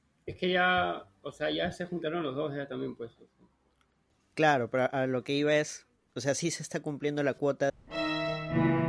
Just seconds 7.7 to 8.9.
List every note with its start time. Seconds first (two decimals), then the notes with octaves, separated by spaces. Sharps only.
7.90 D#3 E5
8.50 C#2 A#2 E3